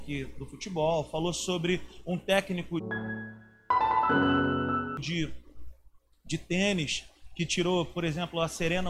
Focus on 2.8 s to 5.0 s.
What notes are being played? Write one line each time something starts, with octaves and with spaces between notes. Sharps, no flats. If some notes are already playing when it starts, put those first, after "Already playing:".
Already playing: A2 F#3 A3
G#6
B5
A5
B5
E6
F#2 C#3 G#3 B3 F#6
F#6
E6
E6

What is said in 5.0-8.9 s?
de, de tênis que tirou, por exemplo, a Serena